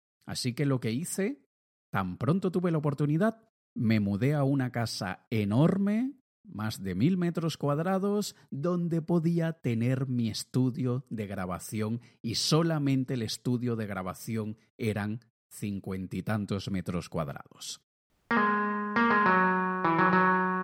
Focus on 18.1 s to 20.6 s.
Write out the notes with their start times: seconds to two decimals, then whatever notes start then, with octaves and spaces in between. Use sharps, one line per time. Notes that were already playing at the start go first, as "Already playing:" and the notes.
18.31 A#3
18.37 G#3
18.96 A#3
19.10 G#3
19.26 F#3
19.85 E3
19.99 F#3
20.13 F#3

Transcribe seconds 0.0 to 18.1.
Así que lo que hice, tan pronto tuve la oportunidad, me mudé a una casa enorme más de mil metros cuadrados donde podía tener mi estudio de grabación y solamente el estudio de grabación eran cincuenta y tantos metros cuadrados.